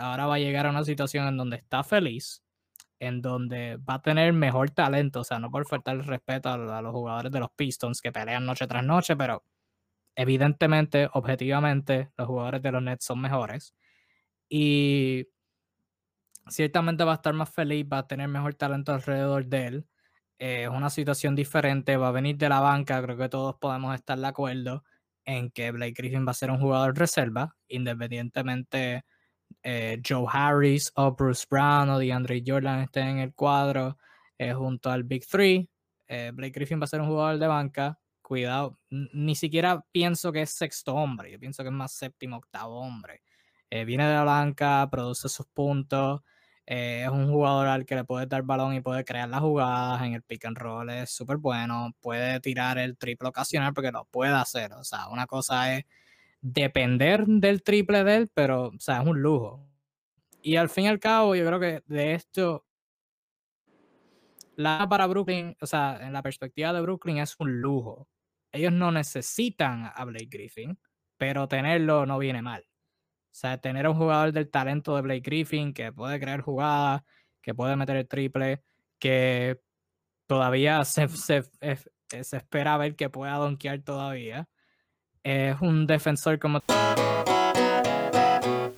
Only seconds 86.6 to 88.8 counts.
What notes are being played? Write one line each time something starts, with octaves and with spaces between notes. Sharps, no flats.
A2 G#3 C#4 E4
A2 E3 G#3 C#4
F#3 C#4 E4
F#3 B3 D#4
C#3 E3 G#3
C#3 F#3 B3 E4
B2 A3 C#4